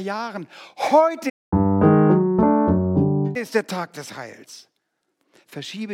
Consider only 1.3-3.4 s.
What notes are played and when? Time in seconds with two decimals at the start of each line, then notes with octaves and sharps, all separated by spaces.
1.52 G2
1.81 D#3 G#3
2.10 F#3
2.38 A3 D4
2.67 F#2
2.96 D3 G3